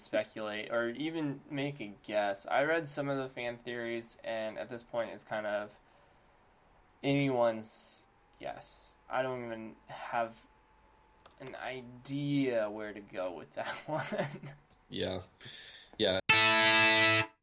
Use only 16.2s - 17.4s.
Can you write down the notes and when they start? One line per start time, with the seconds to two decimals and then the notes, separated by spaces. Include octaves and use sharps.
16.30 E4 A4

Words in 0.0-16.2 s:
speculate or even make a guess. I read some of the fan theories, and at this point, it's kind of anyone's guess. I don't even have an idea where to go with that one. Yeah, yeah,